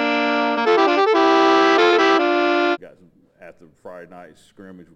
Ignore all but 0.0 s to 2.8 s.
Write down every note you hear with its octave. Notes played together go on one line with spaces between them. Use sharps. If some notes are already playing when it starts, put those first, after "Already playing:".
Already playing: A#3 D4
A#3
F4 A4
E4 G4
D4 F4
G4
A4
E4 G4
F4 A4
A4
E4 G4
D4 F4